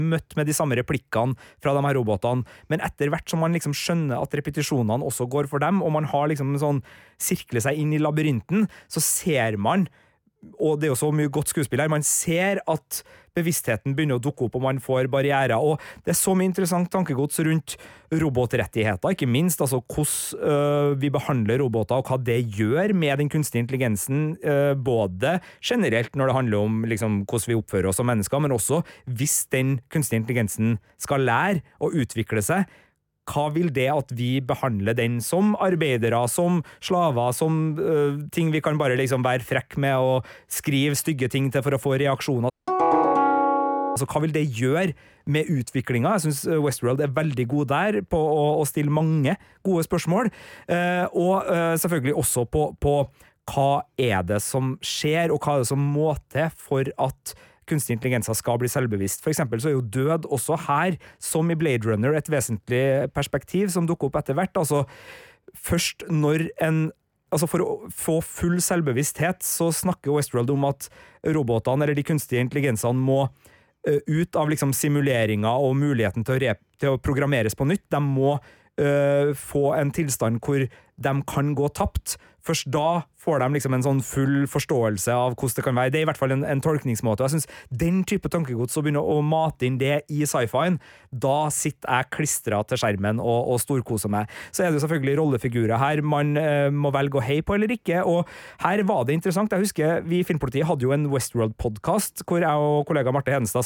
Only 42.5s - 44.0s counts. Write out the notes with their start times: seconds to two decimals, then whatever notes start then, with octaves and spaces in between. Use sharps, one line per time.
42.67 F#4
42.79 E3
42.91 D#3
43.03 C#4
43.15 C#4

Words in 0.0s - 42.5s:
møtt med de samme replikkene fra de her robotene. Men etter hvert som man liksom skjønner at repetisjonene også går for dem, og man har liksom sånn sirkler seg inn i labyrinten, så ser man og det er jo så mye godt skuespill her. Man ser at bevisstheten begynner å dukke opp, og man får barrierer. Og det er så mye interessant tankegods rundt robotrettigheter, ikke minst. Altså hvordan øh, vi behandler roboter, og hva det gjør med den kunstige intelligensen. Øh, både generelt når det handler om liksom, hvordan vi oppfører oss som mennesker, men også hvis den kunstige intelligensen skal lære å utvikle seg hva vil det at vi behandler den som arbeidere, som slaver, som uh, ting vi kan bare liksom være frekke med og skrive stygge ting til for å få reaksjoner?